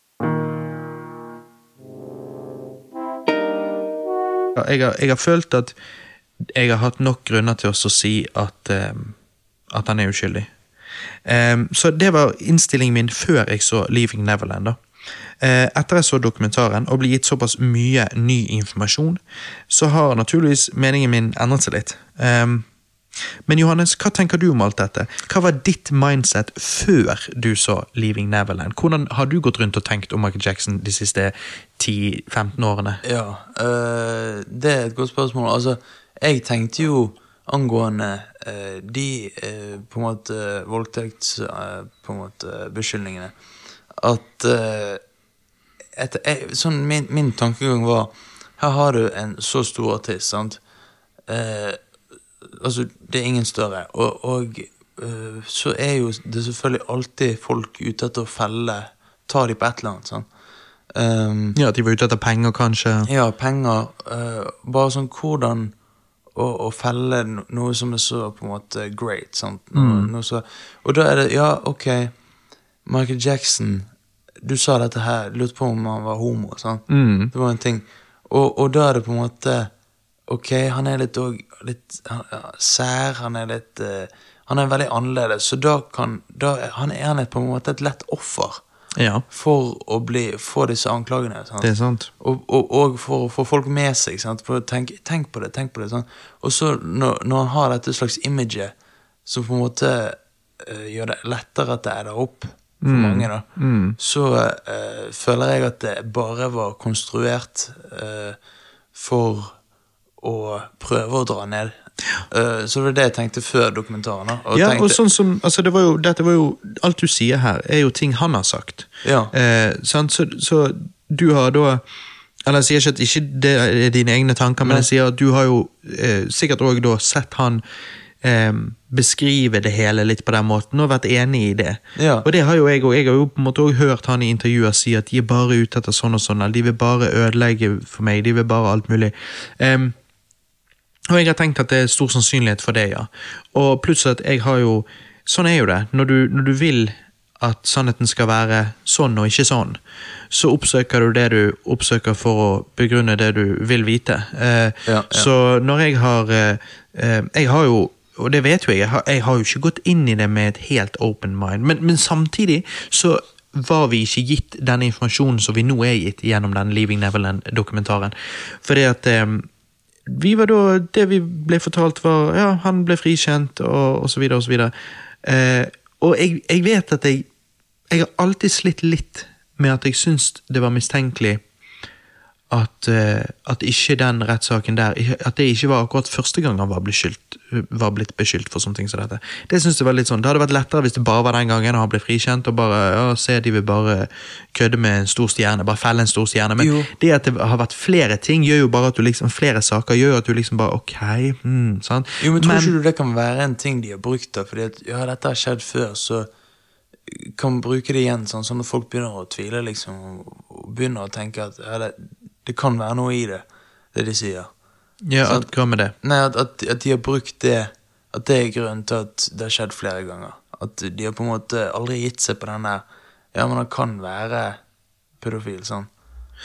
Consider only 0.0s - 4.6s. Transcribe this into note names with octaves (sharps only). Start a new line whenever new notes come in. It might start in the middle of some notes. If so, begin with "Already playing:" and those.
A#2 D#3
D2 G#2 C3
C4 E4
G3 A#3 D4 D#4 A#4
F#4